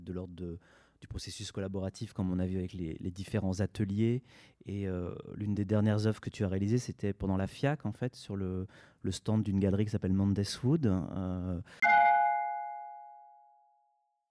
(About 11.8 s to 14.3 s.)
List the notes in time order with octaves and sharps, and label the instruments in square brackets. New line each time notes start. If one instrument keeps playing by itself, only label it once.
[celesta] F5 G#5 F#6 C7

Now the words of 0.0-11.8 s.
de l'ordre du processus collaboratif, comme on a vu avec les, différents ateliers. Et l'une des dernières œuvres que tu as réalisées, c'était pendant la FIAC, en fait, sur le, stand d'une galerie qui s'appelle Mandeswood, euh,